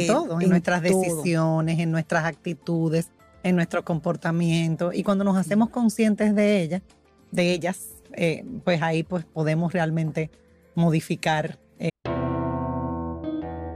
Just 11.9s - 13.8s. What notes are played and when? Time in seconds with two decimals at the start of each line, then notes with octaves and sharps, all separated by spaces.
12.05 E2 C3
13.24 D#4
13.42 E2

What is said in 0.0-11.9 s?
eh, todo, en, nuestras decisiones, en nuestras actitudes, en nuestro comportamiento. Y cuando nos hacemos conscientes de ellas, de ellas, eh, pues ahí pues podemos realmente modificar.